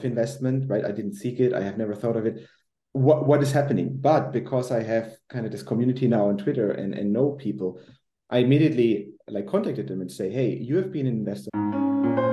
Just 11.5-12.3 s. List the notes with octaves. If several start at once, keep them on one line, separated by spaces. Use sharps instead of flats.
G#2
C#4
A#2
C5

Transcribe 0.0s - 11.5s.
investment right i didn't seek it i have never thought of it what what is happening but because i have kind of this community now on twitter and and know people i immediately like contacted them and say hey you have been in investor